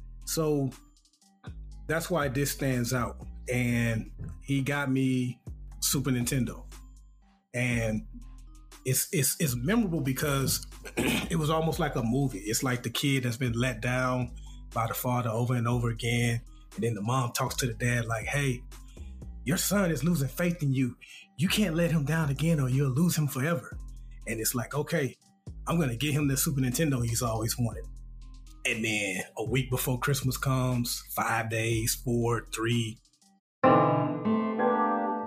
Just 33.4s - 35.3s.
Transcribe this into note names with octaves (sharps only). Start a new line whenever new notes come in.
B2 D3 E3 B3 C4 D#4 D6
C3 A3 C6
A#3 B3 D4 G4 G#6